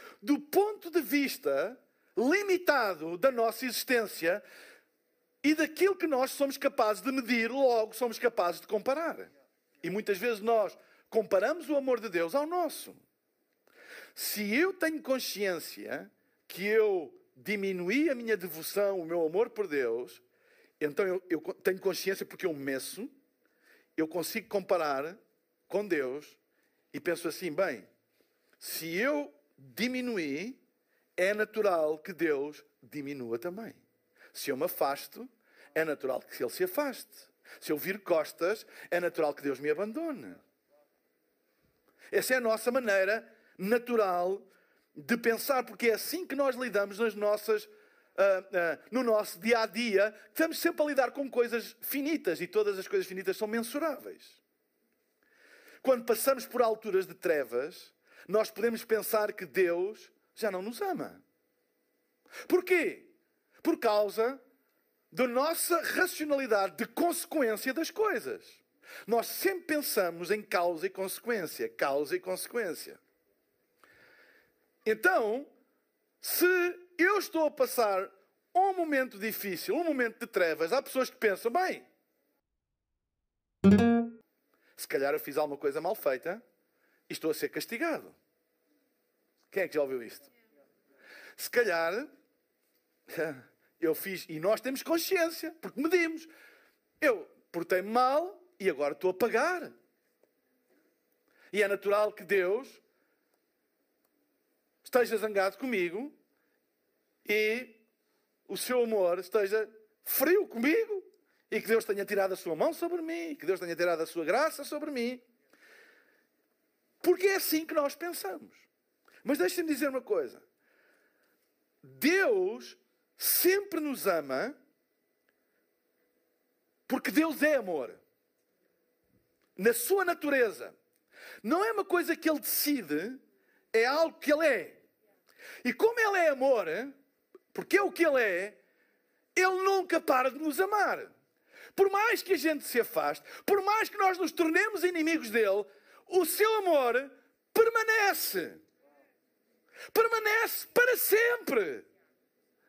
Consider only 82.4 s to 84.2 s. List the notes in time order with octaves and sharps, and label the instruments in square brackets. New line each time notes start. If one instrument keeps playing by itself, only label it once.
[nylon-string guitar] G3
G#3
A#3